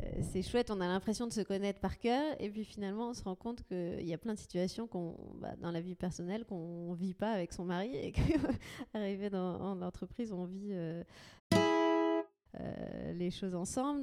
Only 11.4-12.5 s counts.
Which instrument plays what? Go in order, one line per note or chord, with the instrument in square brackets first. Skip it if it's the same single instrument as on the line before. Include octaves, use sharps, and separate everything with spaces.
[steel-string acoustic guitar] E4 G#4